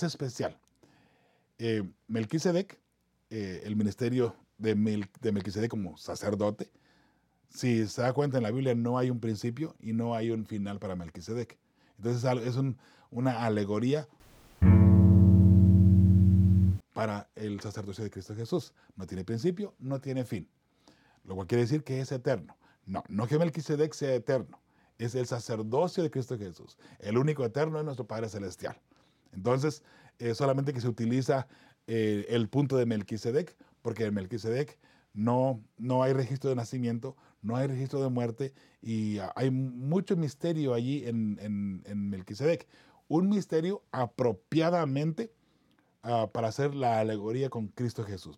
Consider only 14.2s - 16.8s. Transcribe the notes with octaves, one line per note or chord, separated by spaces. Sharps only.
F#2 A2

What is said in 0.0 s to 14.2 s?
especial. Eh, Melquisedec, el ministerio de, de Melquisedec como sacerdote, si se da cuenta en la Biblia no hay un principio y no hay un final para Melquisedec. Entonces es una alegoría